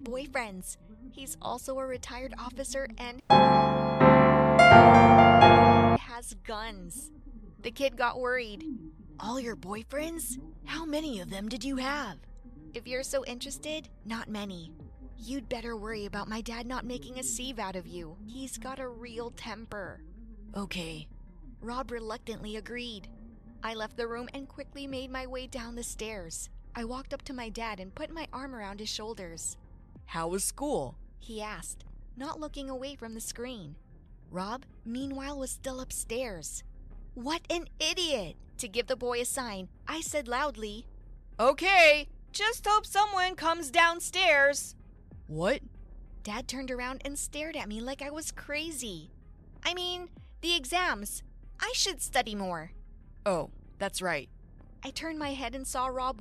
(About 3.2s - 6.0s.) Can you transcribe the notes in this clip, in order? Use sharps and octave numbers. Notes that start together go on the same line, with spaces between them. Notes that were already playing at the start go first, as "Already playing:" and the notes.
D2 D3 G3 C4 G#5
D2 D3 G3 C4
F5
G1 G2 F3 A#3 G5
G5
F5
G1 G2 F3 A#3 G#5